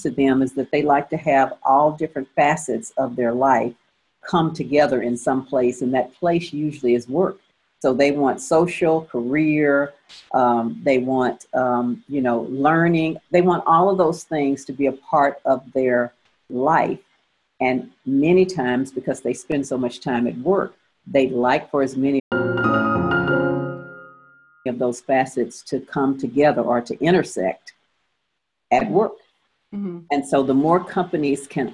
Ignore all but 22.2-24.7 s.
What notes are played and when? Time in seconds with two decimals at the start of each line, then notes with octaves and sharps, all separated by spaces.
22.32 A#2 F#3 C4 F6
22.57 F6
22.64 A2 A3 C#4 D#6
22.74 F6
22.84 D#6
22.95 F2 C#3 F3 D#6
23.11 F6
23.28 C#3 F3 C4 F6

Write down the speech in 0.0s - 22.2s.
to them is that they like to have all different facets of their life come together in some place, and that place usually is work. So they want social, career, um, they want, um, you know, learning. They want all of those things to be a part of their life. And many times, because they spend so much time at work, they'd like for as many